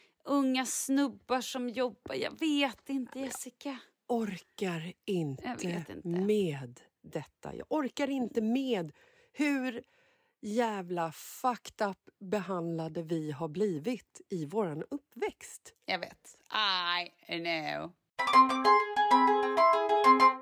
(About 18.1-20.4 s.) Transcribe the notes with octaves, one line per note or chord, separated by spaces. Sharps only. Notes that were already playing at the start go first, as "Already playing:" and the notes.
C4 B5
D6
C4 C6
C4 D6
G#4 C6
G#4
G#4
C4 B5
G#4
C4
E4 C6
G#4
G#4
C4 C6
C4 C6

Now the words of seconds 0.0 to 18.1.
unga snubbar som jobbar. Jag vet inte, Jessica. orkar inte, Jag inte. med detta. Jag orkar inte med hur jävla fucked up behandlade vi har blivit i våran uppväxt. Jag vet. I know.